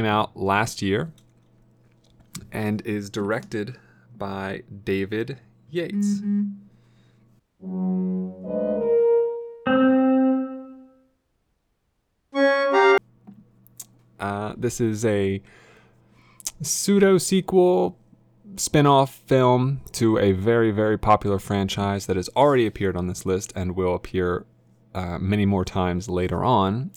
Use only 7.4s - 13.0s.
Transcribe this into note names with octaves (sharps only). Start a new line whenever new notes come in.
F#2 F#3
D2 G#3 B4 C5 D#5
A#4
C4
C#4 C#6
G4 F5 A#5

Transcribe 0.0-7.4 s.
out last year and is directed by David Yates.